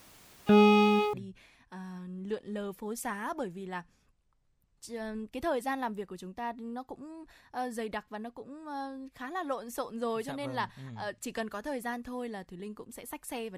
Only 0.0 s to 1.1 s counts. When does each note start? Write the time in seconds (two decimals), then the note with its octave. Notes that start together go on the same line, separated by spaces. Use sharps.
0.49 G#3 G#4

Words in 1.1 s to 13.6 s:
đi uh, lượn lờ phố xá bởi vì là cái thời gian làm việc của chúng ta nó cũng uh, dày đặc và nó cũng uh, khá là lộn xộn rồi cho dạ nên vâng. là ừ. uh, chỉ cần có thời gian thôi là thùy linh cũng sẽ xách xe và